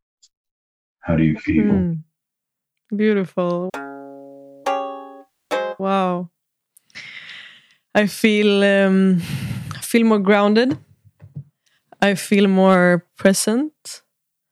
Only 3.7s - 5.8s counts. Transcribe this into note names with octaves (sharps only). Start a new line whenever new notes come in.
C#3
C#4 G4 G#4 C#5
F#3 G#3 C5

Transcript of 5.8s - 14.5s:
Wow. I feel um, I feel more grounded. I feel more present.